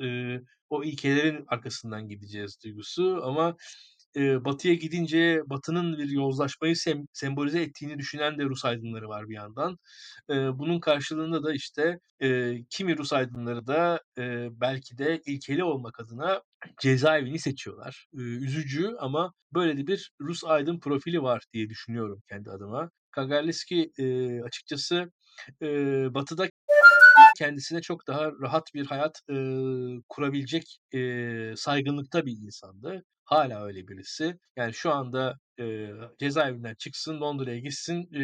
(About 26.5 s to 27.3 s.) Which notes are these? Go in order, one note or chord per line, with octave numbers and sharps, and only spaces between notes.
D5
F6
F#6
A5